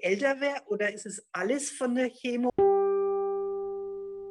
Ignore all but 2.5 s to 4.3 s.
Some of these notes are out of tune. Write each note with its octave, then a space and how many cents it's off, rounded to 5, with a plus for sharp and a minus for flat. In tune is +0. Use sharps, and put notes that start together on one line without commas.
G4 +15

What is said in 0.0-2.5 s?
älter wäre oder ist es alles von der Chemo